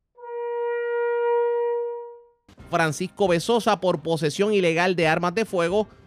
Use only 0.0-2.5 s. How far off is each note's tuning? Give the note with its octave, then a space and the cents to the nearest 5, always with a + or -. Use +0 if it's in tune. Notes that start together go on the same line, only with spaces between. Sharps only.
A#4 +30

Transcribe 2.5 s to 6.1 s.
Francisco Besosa por posesión ilegal de armas de fuego